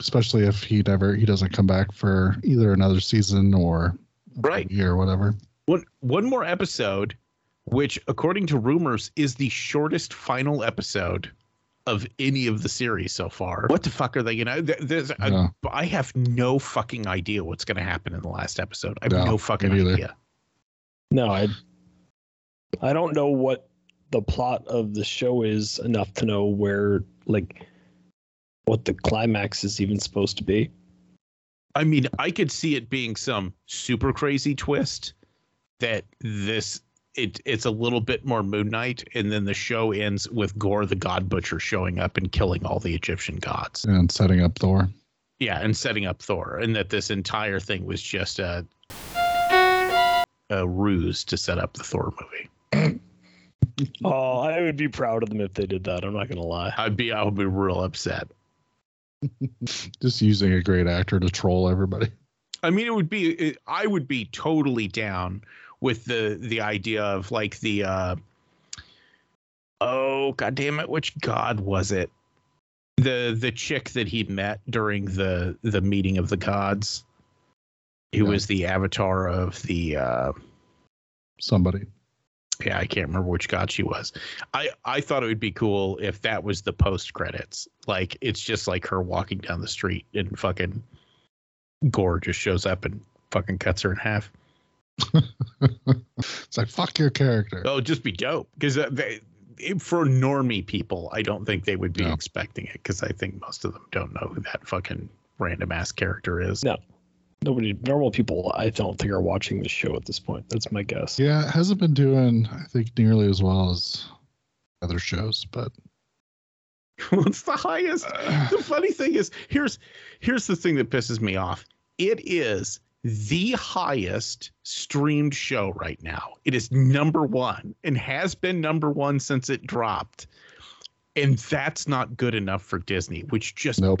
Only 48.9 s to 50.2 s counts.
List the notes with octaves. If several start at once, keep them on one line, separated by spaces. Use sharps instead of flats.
F5
F#4
F5 B5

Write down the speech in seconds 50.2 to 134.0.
a ruse to set up the Thor movie. oh, I would be proud of them if they did that. I'm not gonna lie. I'd be I would be real upset. Just using a great actor to troll everybody. I mean, it would be. It, I would be totally down with the the idea of like the. uh Oh god damn it! Which god was it? The the chick that he met during the the meeting of the gods, who yeah. was the avatar of the. uh Somebody yeah, I can't remember which god she was. I I thought it would be cool if that was the post credits. Like it's just like her walking down the street and fucking Gorr just shows up and fucking cuts her in half. it's like fuck your character. Oh, just be dope because uh, for normie people, I don't think they would be no. expecting it because I think most of them don't know who that fucking random ass character is. No, nobody normal people I don't think are watching the show at this point. That's my guess. Yeah, it hasn't been doing I think nearly as well as other shows, but what's the highest? Uh, the funny thing is here's here's the thing that pisses me off. It is the highest streamed show right now. It is number 1 and has been number 1 since it dropped and that's not good enough for Disney, which just nope.